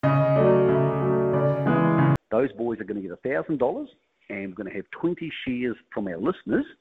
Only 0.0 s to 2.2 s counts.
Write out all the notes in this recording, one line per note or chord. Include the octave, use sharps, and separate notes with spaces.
C#3 D#5
F#3 A3 D5
C#3 E5
F#3 A3
C#3 D5
E3 G#3 B3
C#3